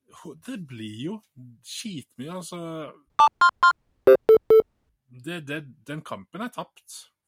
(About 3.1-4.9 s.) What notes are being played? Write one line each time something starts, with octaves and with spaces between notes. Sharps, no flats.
A5 D6
C6 F6
C6 F6
G4 C5
A4
A4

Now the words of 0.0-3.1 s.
Det blir jo skitmye, altså.